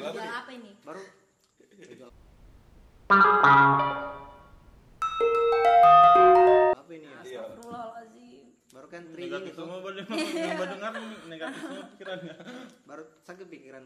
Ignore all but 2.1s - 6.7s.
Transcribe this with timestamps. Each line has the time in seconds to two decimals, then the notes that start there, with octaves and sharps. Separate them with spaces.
3.10 G3
3.24 G#4
3.43 C#3
3.79 D5
5.02 E6
5.21 A#4
5.35 E6
5.52 G5
5.65 F5
5.83 D#6
6.04 F5
6.15 F#4
6.35 A#5
6.47 D#5